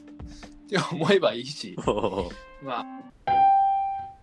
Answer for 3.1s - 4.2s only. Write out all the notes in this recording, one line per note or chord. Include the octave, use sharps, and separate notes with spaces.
G5